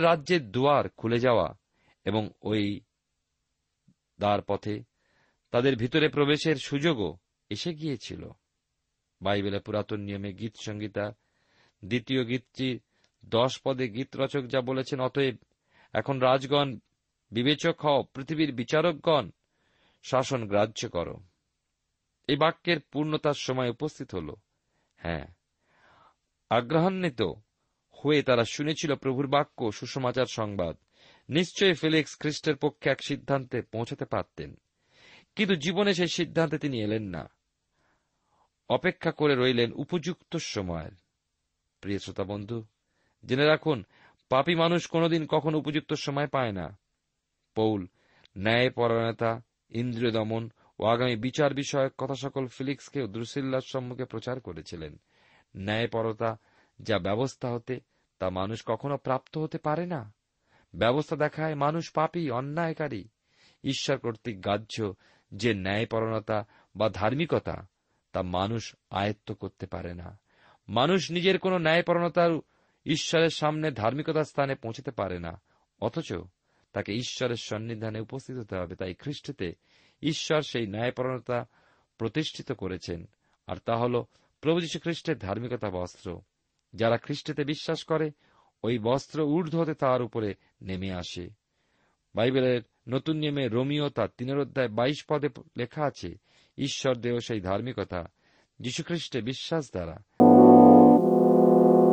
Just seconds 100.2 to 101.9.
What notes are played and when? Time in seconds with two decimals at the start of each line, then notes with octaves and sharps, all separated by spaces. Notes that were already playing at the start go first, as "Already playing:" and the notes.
Already playing: A2 F3 B3 D4
100.34 F#4 A4
100.63 F4 G#4
100.94 F3 G#3 B3 F#4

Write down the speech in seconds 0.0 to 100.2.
রাজ্যের দুয়ার খুলে যাওয়া এবং ওই দ্বার পথে তাদের ভিতরে প্রবেশের সুযোগও এসে গিয়েছিল। বাইবেলের পুরাতন নিয়মে গীত সংগীতা দ্বিতীয় গীতটি দশ পদে গীত রচক যা বলেছেন, অতএব এখন রাজগণ, বিবেচক হও, পৃথিবীর বিচারকগণ, শাসন গ্রাহ্য কর। এই বাক্যের পূর্ণতার সময় উপস্থিত হল। হ্যাঁ আগ্রহান্বিত হয়ে তারা শুনেছিল প্রভুর বাক্য সুসমাচার সংবাদ। নিশ্চয়ই ফেলিক্স খ্রিস্টের পক্ষে এক সিদ্ধান্তে পৌঁছাতে পারতেন। কিন্তু জীবনে সেই সিদ্ধান্তে তিনি এলেন না। অপেক্ষা করে রইলেন উপযুক্ত সময়ের। প্রিয় শ্রোতা বন্ধু, জেনে রাখুন, পাপী মানুষ কোনোদিন কখনো উপযুক্ত সময় পায় না। পৌল ন্যায় পরায়ণতা ইন্দ্রিয় দমন ও আগামী বিচার বিষয়ক কথা সকল ফিলিক্সকে দ্রুসিল্লার সম্মুখে প্রচার করেছিলেন। ন্যায়পরতা যা ব্যবস্থা হতে তা মানুষ কখনো প্রাপ্ত হতে পারে না। ব্যবস্থা দেখায় মানুষ পাপী, অন্যায়কারী। ঈশ্বর কর্তৃক গাহ্য যে ন্যায়পরণতা বা ধার্মিকতা, তা মানুষ আয়ত্ত করতে পারে না। মানুষ নিজের কোন ন্যায়পরণতার ঈশ্বরের সামনে ধার্মিকতার স্থানে পৌঁছতে পারে না, অথচ তাকে ঈশ্বরের সন্নিধানে উপস্থিত হতে হবে। তাই খ্রিস্টতে ঈশ্বর সেই ন্যায়পরণতা প্রতিষ্ঠিত করেছেন। আর তা হল প্রভু যীশু খ্রিস্টের ধার্মিকতা বস্ত্র। যারা খ্রিস্টেতে বিশ্বাস করে, ওই বস্ত্র ঊর্ধ্ব হতে তার উপরে নেমে আসে। বাইবেলের নতুন নিয়মে রোমিও তার তিনের অধ্যায় বাইশ পদে লেখা আছে, ঈশ্বর দেহ সেই ধার্মিকতা, যীশুখ্রিস্টে বিশ্বাস দ্বারা।